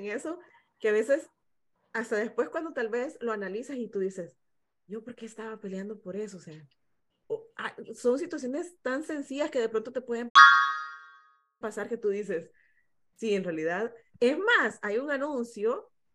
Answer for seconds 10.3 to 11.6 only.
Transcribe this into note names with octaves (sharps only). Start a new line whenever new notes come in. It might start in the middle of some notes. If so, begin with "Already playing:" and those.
C#6 D#6 F6 G6 G#6 A#6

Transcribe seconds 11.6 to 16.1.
pasar que tú dices, sí, en realidad, es más, hay un anuncio,